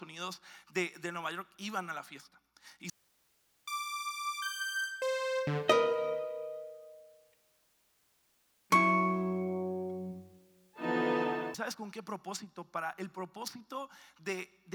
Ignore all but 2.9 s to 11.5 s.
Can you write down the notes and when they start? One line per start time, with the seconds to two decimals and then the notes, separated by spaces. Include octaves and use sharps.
3.67 D6
4.42 G6
5.02 C5
5.47 D3
5.69 A#4 B4 D#5
8.72 F#2 F#3 E4 C#6
10.77 D3 E3 F3 B3 D#4 A5